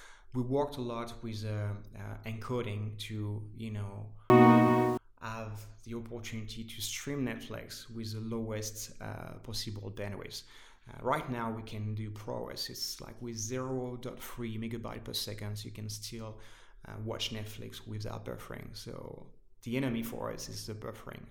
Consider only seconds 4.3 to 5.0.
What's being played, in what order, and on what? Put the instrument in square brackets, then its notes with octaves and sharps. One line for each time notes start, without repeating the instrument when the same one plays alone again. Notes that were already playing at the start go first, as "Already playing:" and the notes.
Already playing: [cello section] B2 A#3 D#4 F#4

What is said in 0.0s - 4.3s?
we worked a lot with uh, uh, encoding to you know